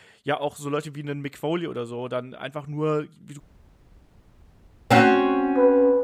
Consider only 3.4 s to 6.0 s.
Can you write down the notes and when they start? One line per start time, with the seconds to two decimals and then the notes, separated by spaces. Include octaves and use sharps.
4.91 C4 C#4 F#4
5.57 B4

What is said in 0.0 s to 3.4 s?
ja auch so Leute wie einen Mick Foley oder so dann einfach nur, wie du